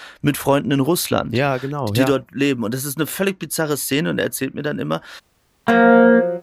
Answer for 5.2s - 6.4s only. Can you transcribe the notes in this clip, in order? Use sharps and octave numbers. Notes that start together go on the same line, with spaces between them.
F3 F#3 A#3